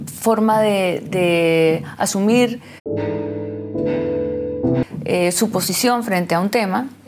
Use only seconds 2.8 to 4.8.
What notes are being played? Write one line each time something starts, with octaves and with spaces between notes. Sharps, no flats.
G#2 E3 G#3 D4 A4
E2 D3 A3 E4 B4
C3 E3 B3 E4